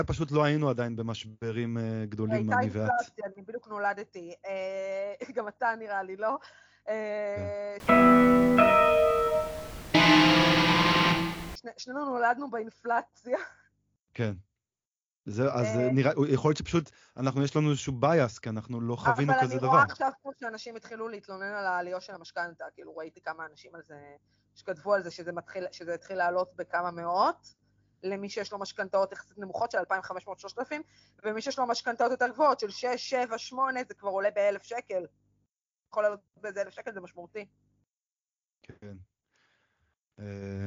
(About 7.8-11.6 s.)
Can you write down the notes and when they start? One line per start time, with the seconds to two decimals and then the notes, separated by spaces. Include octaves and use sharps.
7.89 E3 G3 B3 E5
8.58 A#4 D#5 E5
9.95 E3 F3 D#4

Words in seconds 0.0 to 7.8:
פשוט לא היינו עדיין במשברים uh, גדולים, אני ואת. אני בדיוק נולדתי. Uh, גם אתה נראה לי, לא? Uh, כן.